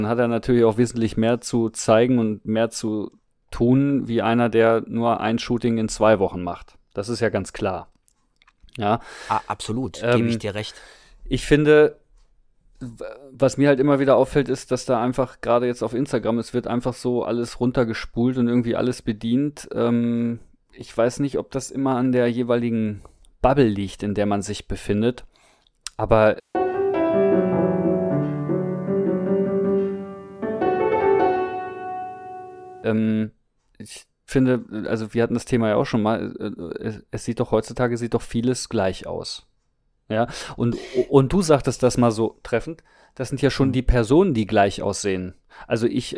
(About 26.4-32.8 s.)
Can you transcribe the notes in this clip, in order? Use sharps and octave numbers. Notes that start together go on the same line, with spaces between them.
F#4
G4
E4
G3
F#3
E3
F#3
F#3
D3
F#3
G3
F#3
G3
G3
G3
A3
F#4
A4
A4
G4
F#4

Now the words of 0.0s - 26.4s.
dann hat er natürlich auch wesentlich mehr zu zeigen und mehr zu tun, wie einer, der nur ein Shooting in zwei Wochen macht. Das ist ja ganz klar. Ja. Ah, absolut, ähm, gebe ich dir recht. Ich finde, was mir halt immer wieder auffällt, ist, dass da einfach gerade jetzt auf Instagram, es wird einfach so alles runtergespult und irgendwie alles bedient. Ähm, ich weiß nicht, ob das immer an der jeweiligen Bubble liegt, in der man sich befindet. Aber